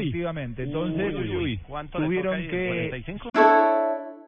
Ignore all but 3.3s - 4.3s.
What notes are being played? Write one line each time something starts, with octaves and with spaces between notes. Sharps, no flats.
D4 E4 A4 C#5